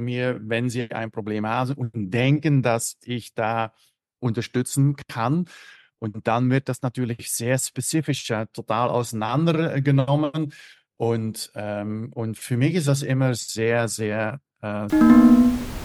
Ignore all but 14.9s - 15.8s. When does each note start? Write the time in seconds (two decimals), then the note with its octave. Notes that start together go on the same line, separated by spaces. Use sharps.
14.92 D#4
15.01 A#3
15.10 B3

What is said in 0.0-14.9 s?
mir, wenn sie ein Problem haben und denken, dass ich da unterstützen kann. Und dann wird das natürlich sehr spezifisch, ja, total auseinandergenommen. Und, ähm, und für mich ist das immer sehr, sehr, äh,